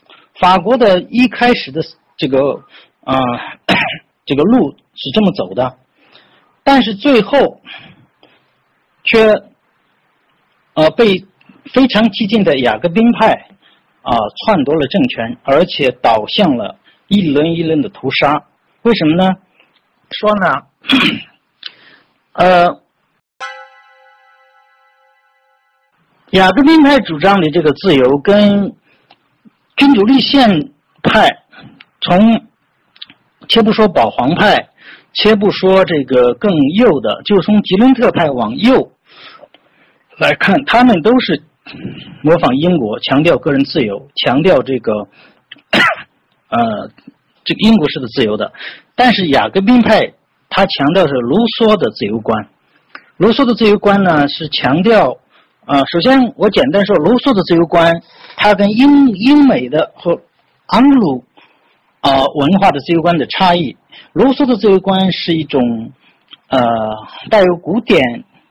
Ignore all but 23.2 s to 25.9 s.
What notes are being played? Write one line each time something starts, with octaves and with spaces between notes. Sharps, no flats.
C5 G5 G#5 E6 F#6 B6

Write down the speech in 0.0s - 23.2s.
法国的一开始的这个啊这个路是这么走的。但是最后，却呃被非常激进的雅各宾派啊篡夺了政权，而且导向了一轮一轮的屠杀。为什么呢？说呢？呃，